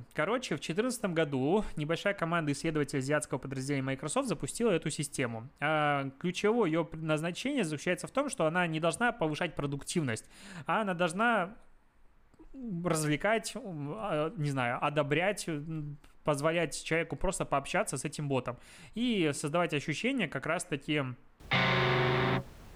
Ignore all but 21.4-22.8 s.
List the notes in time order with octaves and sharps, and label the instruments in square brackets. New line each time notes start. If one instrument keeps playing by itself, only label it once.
[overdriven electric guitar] C3 F#3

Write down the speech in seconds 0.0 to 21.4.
Короче, в 2014 году небольшая команда исследователей азиатского подразделения Microsoft запустила эту систему. А ключевое ее назначение заключается в том, что она не должна повышать продуктивность, а она должна развлекать, а, не знаю, одобрять, позволять человеку просто пообщаться с этим ботом и создавать ощущение как раз-таки